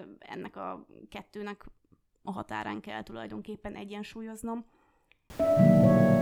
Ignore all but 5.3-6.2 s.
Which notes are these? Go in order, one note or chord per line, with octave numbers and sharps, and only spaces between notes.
D4 E5
B2 D3 D#3 F#3 G3 A#3
A#2 C#5